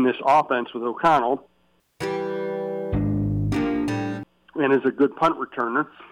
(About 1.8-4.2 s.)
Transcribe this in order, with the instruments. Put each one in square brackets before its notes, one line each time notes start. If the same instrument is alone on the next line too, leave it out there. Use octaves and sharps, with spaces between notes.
[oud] E3 G3 G4
[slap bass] G#1 G#3 D4
[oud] F3 A#3 G4 [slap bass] C#4 D4
[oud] A2 G3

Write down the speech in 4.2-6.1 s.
and is a good punt returner.